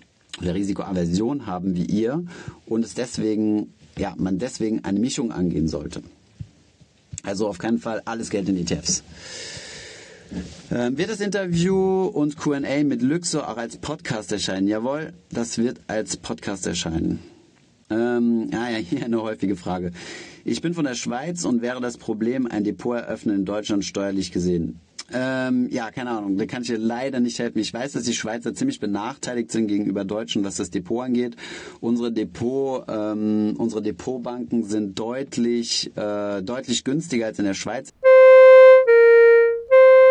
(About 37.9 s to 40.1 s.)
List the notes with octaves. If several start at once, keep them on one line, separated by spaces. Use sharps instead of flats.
C5
A#4
C5